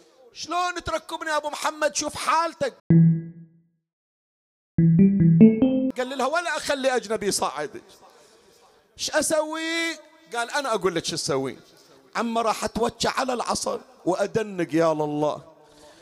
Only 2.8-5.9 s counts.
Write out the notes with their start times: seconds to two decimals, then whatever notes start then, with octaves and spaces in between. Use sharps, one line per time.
2.90 E3
4.78 E3
4.99 G3
5.20 E3
5.41 A3
5.62 C4